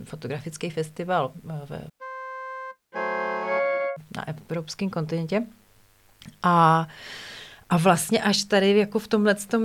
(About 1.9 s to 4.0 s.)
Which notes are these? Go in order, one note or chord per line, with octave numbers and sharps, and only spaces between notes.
C5
F#3 A3 C5 G#5
C#5 F5